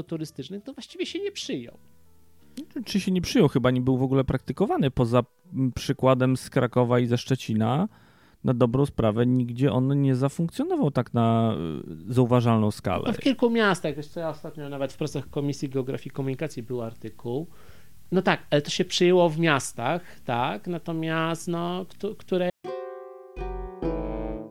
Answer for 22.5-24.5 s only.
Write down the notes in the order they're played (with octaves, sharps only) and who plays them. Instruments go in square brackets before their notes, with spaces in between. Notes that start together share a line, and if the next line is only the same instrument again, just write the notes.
[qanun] F#4 G4 C5
[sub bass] F#1 [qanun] F#3 G4 B4
[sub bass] F#1 [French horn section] A2 D#3 [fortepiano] E3 [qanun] B4 G5